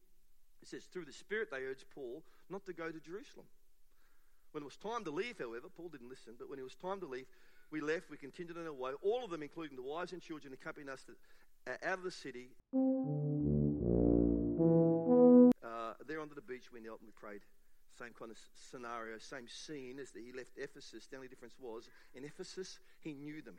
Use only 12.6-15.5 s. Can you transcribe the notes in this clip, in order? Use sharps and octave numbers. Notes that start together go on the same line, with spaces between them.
C4
D3
D2
A#1
E3
B3